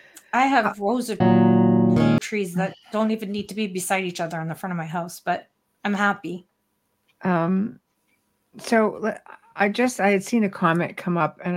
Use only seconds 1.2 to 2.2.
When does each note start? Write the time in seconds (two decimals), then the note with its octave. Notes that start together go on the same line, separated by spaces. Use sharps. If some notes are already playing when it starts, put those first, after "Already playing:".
Already playing: D#2 A#2 D#3 F#3
1.96 D#3 G#3 C#4